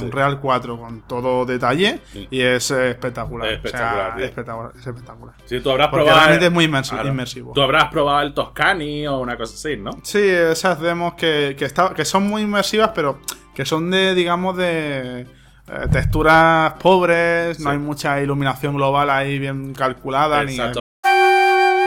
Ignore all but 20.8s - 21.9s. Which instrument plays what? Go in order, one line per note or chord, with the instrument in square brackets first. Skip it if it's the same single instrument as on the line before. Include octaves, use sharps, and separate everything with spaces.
[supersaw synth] F#4 [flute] G5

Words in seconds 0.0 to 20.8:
un Real 4 con todo detalle, Sí. y es espectacular. Es espectacular, O sea, espectacular, es espectacular. Sí, tú habrás Porque probado. realmente es muy inmersi- Claro. inmersivo. Tú habrás probado el Toscani o una cosa así, ¿no? Sí, esas demos que, que, está- que son muy inmersivas, pero que son de, digamos, de eh, texturas pobres, Sí. no hay mucha iluminación global ahí bien calculada, ni Exacto.